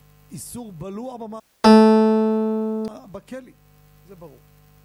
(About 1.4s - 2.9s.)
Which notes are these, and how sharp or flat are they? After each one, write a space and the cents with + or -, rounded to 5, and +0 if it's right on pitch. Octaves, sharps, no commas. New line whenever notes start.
A3 -10